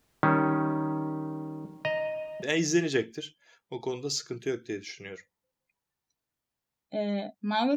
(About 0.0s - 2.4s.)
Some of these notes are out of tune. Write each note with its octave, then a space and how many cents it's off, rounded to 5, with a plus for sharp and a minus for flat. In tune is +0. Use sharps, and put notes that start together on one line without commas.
D#3 +0 G3 -10 C#4 +0
D#5 +0 A#5 +0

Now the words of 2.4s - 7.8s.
Yani izlenecektir. O konuda sıkıntı yok diye düşünüyorum. E, Marvel